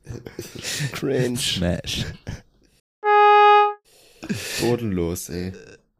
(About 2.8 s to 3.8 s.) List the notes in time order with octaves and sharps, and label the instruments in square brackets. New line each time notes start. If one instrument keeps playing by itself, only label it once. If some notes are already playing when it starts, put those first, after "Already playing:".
[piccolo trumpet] G#4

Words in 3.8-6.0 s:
Bodenlos, ey.